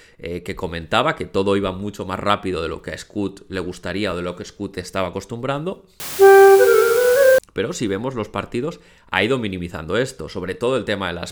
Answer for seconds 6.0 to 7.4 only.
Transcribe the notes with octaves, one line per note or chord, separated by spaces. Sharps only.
G4
B4
A#4
A4
A#4
B4
C#5
C5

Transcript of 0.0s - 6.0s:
eh, que comentaba, que todo iba mucho más rápido de lo que a Scoot le gustaría o de lo que Scoot estaba acostumbrando.